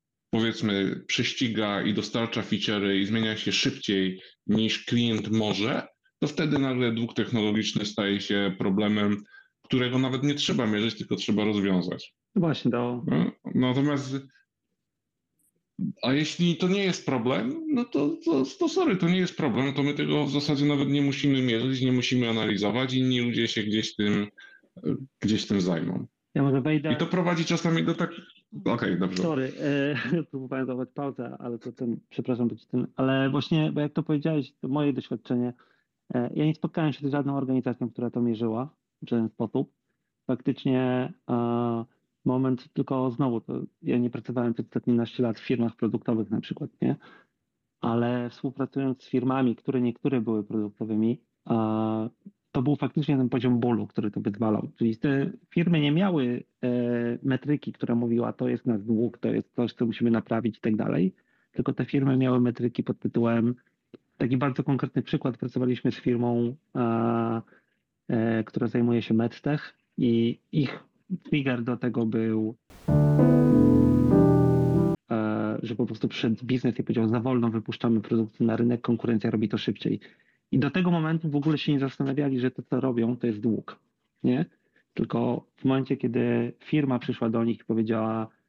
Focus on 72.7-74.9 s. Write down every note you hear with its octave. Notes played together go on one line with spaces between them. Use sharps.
D2 D3 A3 D4
B3 E4
E1 D2 D3 A3
E2 B2 G3 D4 G4
E3 G3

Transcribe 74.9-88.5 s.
e, że po prostu przyszedł biznes i powiedział, za wolno wypuszczamy produkty na rynek, konkurencja robi to szybciej. I do tego momentu w ogóle się nie zastanawiali, że to, co robią, to jest dług. Nie? Tylko w momencie, kiedy firma przyszła do nich i powiedziała,